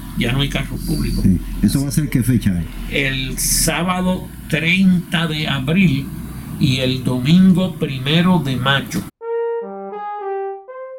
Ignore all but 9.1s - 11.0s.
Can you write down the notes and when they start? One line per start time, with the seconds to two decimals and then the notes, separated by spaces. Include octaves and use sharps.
9.22 A#4
9.62 G3
9.92 G#4
10.21 G4
10.68 C5